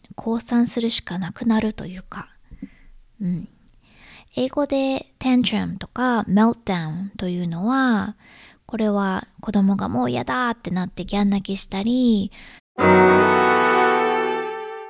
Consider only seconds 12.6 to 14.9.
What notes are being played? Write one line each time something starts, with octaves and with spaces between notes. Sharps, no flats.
F#2 D#3 E3 F#3 B3 F#4
G4 A4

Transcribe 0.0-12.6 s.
降参するしかなくなるというか。うん 英語で tantrum とか meltdown というのは これは子供がもう嫌だってなってギャン泣きしたり、